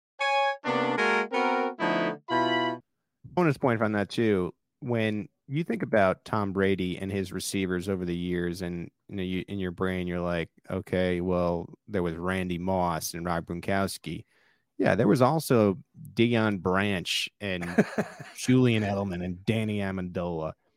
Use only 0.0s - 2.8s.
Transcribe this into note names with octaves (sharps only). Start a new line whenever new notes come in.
C#5 G#5
C3 A#3 B3 C#4 D4
G#3 A#3 F#4 A4 A#4
B3 C4 F#4 A#4
D3 F3 A3 B3 D#4 E4
B2 E4 F4 B5